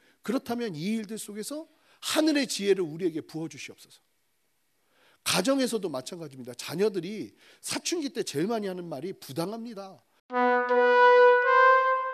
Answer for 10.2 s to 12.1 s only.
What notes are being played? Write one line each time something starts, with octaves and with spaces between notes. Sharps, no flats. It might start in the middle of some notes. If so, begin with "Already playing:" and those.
B3
B4
C5